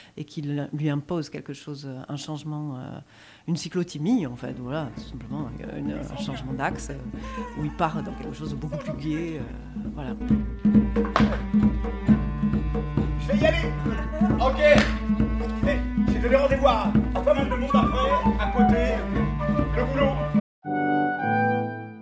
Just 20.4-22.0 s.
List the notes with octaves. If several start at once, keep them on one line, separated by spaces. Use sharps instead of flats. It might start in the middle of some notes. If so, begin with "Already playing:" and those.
G2 D3 F#3 B3 D4 F#5
A2 E3 B3 G5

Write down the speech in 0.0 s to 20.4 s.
et qui lui imposent quelque chose, euh, un changement, une cyclotimie en fait, voilà, tout simplement un changement d'axe où il part dans quelque chose de beaucoup plus gai, voilà. Je vais y aller. Ok. J'ai donné rendez-vous à, pas mal de monde après, à côté, le boulot,